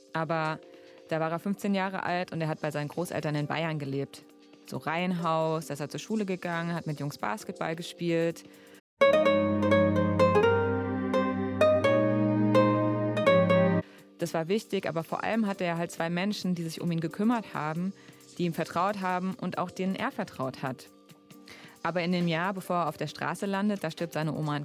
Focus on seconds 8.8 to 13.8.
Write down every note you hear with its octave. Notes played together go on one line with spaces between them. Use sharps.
G2 F3 G#3 D#4 C#5
D#5
C#5
C5
C#5
C5
C5
G#4
G2 G3 C4 G4 A#4
C5
D#5
A#2 G#3 D#4 C#5
C5
D#5
G#2 F3 C4 D#4 G4 C#5
C#5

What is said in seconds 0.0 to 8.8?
aber da war er 15 Jahre alt und er hat bei seinen Großeltern in Bayern gelebt. So Reihenhaus, da ist er zur Schule gegangen, hat mit Jungs Basketball gespielt.